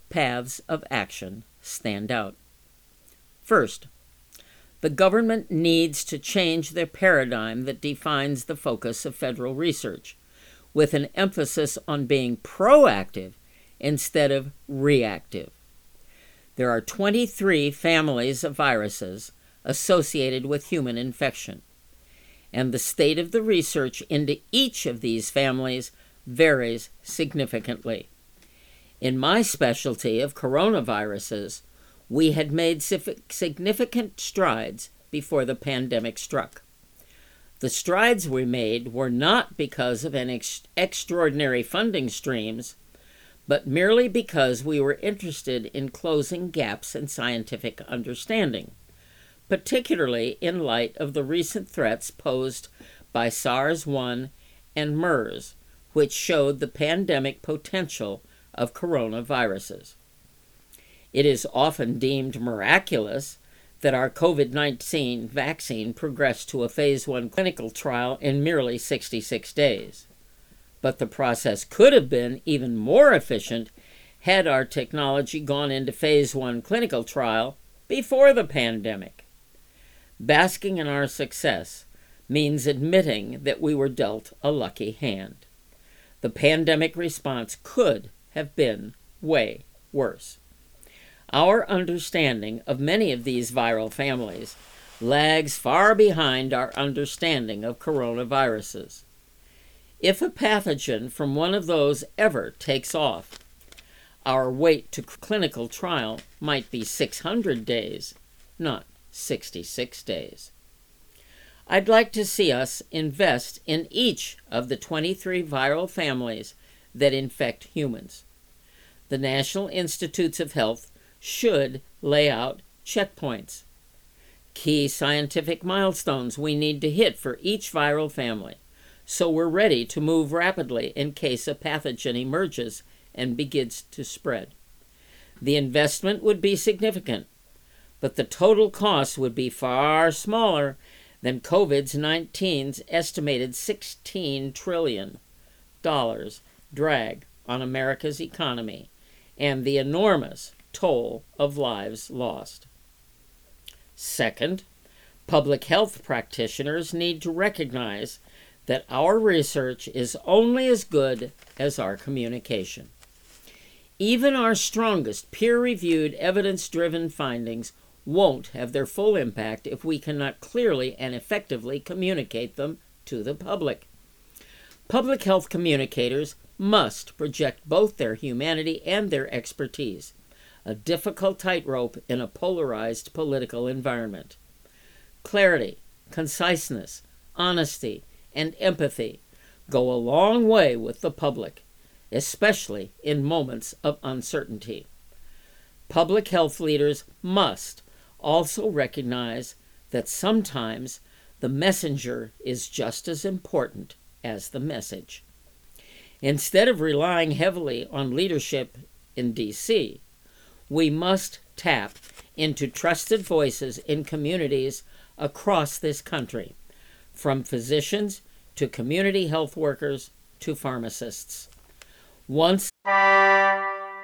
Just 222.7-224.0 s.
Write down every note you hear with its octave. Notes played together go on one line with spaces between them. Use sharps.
G3 G4 D5 B5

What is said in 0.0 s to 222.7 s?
paths of action stand out. First, the government needs to change the paradigm that defines the focus of federal research, with an emphasis on being proactive instead of reactive. There are 23 families of viruses associated with human infection, and the state of the research into each of these families varies significantly. In my specialty of coronaviruses, we had made significant strides before the pandemic struck. The strides we made were not because of any ex- extraordinary funding streams, but merely because we were interested in closing gaps in scientific understanding, particularly in light of the recent threats posed by SARS 1 and MERS, which showed the pandemic potential of coronaviruses. It is often deemed miraculous that our COVID 19 vaccine progressed to a phase 1 clinical trial in merely 66 days. But the process could have been even more efficient had our technology gone into phase 1 clinical trial before the pandemic. Basking in our success means admitting that we were dealt a lucky hand. The pandemic response could have been way worse. Our understanding of many of these viral families lags far behind our understanding of coronaviruses. If a pathogen from one of those ever takes off, our wait to clinical trial might be 600 days, not 66 days. I'd like to see us invest in each of the 23 viral families that infect humans. The National Institutes of Health should lay out checkpoints, key scientific milestones we need to hit for each viral family, so we're ready to move rapidly in case a pathogen emerges and begins to spread. The investment would be significant, but the total cost would be far smaller than COVID's 19's estimated 16 trillion dollars drag on America's economy and the enormous toll of lives lost. Second, public health practitioners need to recognize that our research is only as good as our communication. Even our strongest peer reviewed, evidence driven findings won't have their full impact if we cannot clearly and effectively communicate them to the public. Public health communicators must project both their humanity and their expertise, a difficult tightrope in a polarized political environment. Clarity, conciseness, honesty, and empathy go a long way with the public, especially in moments of uncertainty. Public health leaders must also recognize that sometimes the messenger is just as important as the message. Instead of relying heavily on leadership in D.C., we must tap into trusted voices in communities across this country, from physicians to community health workers to pharmacists. Once